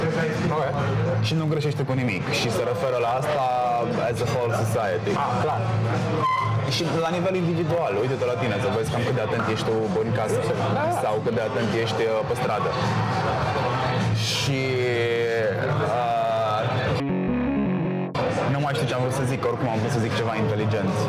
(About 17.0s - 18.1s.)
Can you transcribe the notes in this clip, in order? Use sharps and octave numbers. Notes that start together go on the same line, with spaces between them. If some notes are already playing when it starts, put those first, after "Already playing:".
Already playing: C#3
F#3
C#2 B3
C#4
G#3
C#3 F#3
E3
F#3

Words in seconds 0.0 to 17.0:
Ok. Și nu greșește cu nimic și se referă la asta as a whole society. Ah, clar. Și la nivel individual, uite-te la tine să vezi cam cât de atent ești tu în casă sau cât de atent ești uh, pe stradă. Și uh,